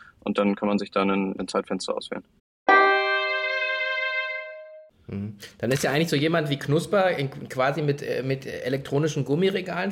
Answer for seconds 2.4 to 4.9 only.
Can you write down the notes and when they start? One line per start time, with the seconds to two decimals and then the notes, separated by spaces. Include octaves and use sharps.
2.69 G4 C5 D#5